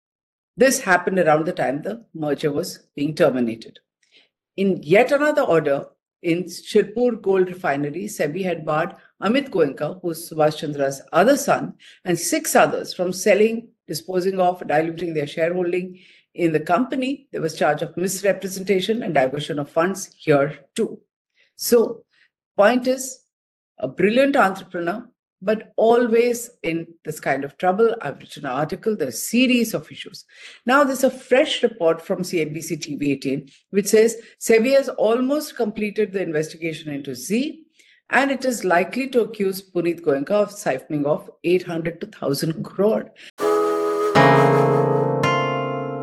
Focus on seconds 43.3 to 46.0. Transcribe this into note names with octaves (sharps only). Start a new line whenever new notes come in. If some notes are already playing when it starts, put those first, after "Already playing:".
E3 G#4 D5
C#3 E3 A3 A#3 C4 D4
F4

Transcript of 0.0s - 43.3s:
This happened around the time the merger was being terminated. In yet another order, in Shirpur Gold Refinery, SEBI had barred Amit Goenka, who's Subhash Chandra's other son, and six others from selling, disposing of, diluting their shareholding in the company. There was charge of misrepresentation and diversion of funds here too. So, point is, a brilliant entrepreneur, but always in this kind of trouble. I've written an article, there's a series of issues. Now, there's a fresh report from CNBC TV 18, which says SEBI has almost completed the investigation into Zee, and it is likely to accuse Punit Goenka of siphoning off 800 to 1000 crore.